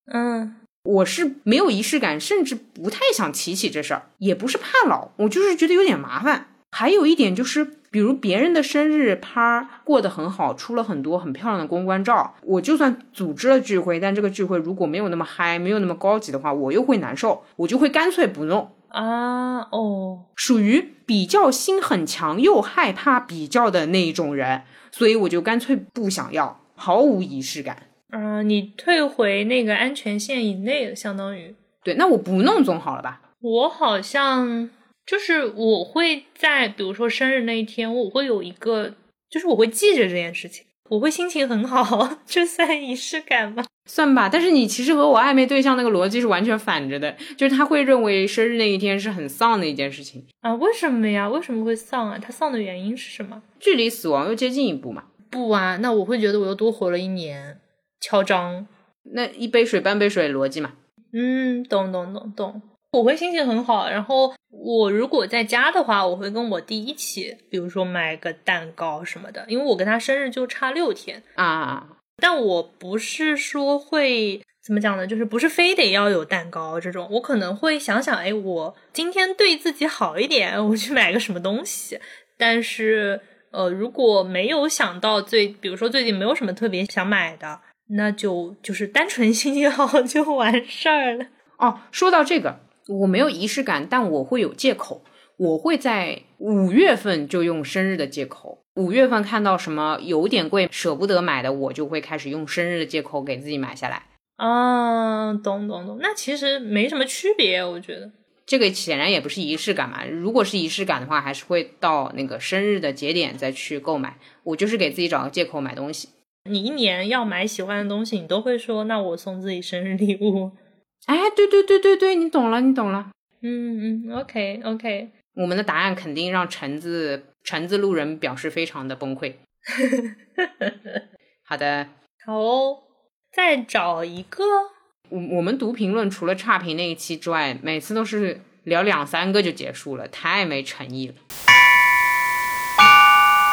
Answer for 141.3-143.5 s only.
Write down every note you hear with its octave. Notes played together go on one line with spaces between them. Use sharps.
B5 C#6 A6 B6 C#7 D7
G#5 D6 F#6 C#7 D7 F7